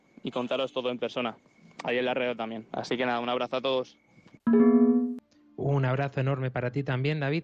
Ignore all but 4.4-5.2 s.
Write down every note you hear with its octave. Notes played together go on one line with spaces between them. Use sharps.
A#3
G#4
B3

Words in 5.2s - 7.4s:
Un abrazo enorme para ti también, David.